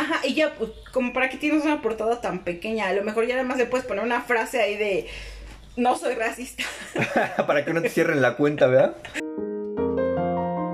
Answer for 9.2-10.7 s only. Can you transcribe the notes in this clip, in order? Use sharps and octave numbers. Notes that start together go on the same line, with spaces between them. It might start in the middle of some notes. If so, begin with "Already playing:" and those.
Already playing: D#4 A#4
G#3
F2 A#4
C5
F3 F5
A#5
D#4 C6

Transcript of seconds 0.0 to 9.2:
Ajá, y ya, pues, como para que tienes una portada tan pequeña, a lo mejor ya nada más le puedes poner una frase ahí de no soy racista. Para que no te cierren la cuenta, ¿verdad?